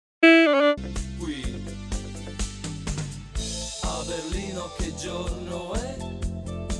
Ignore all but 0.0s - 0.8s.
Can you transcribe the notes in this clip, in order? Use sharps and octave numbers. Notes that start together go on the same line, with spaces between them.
E4
D4
C#4
D4